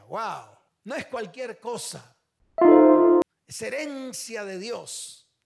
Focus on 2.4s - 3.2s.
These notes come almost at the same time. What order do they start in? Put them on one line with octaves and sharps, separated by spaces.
E5 F4 D#4 A4 C5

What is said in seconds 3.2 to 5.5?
es herencia de Dios.